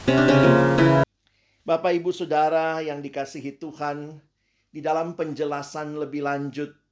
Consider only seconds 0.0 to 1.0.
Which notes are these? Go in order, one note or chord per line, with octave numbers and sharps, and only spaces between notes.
C3 C#4
D4
C#3 C#4
F3 A#3
C#3 E3 E4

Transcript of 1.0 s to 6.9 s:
Bapak, ibu, saudara yang dikasihi Tuhan, di dalam penjelasan lebih lanjut,